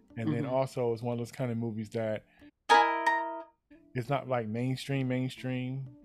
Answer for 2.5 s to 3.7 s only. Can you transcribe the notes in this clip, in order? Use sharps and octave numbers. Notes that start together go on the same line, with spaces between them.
E4 A#4 D#5 G#5
A#5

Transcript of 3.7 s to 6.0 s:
it's not like mainstream mainstream.